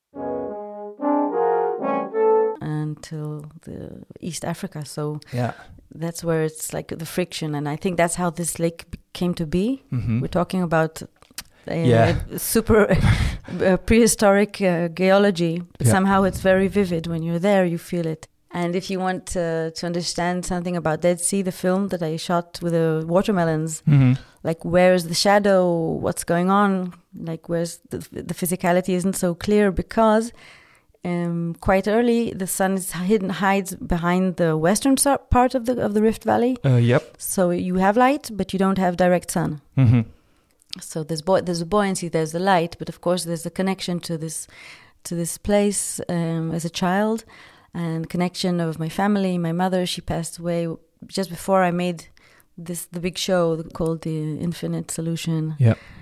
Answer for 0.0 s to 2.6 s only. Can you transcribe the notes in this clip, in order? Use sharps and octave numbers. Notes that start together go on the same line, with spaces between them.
C#2 F#2 G#3 B3 C#4
G#3
G#3 C4 D4
F3 F4 F#4 G#4 A#4
E3 F#3 G3 A3 C4 C#4
A3 B3 C#4 A4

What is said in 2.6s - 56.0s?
until the East Africa. So Yeah. that's where it's like the friction, and I think that's how this lake came to be. hmm We're talking about uh, Yeah. super uh, prehistoric uh, geology, but Yeah. somehow it's very vivid when you're there. You feel it. And if you want uh, to understand something about Dead Sea, the film that I shot with the watermelons, hmm like where's the shadow, what's going on, like where's the, the physicality isn't so clear because um, quite early the sun is hidden hides behind the western part of the of the Rift Valley, Uh, yep. so you have light, but you don't have direct sun. hmm So there's there's a buoyancy, there's a light, but of course there's a connection to this to this place um, as a child, and connection of my family. My mother, she passed away just before I made this the big show called the Infinite Solution. Yeah.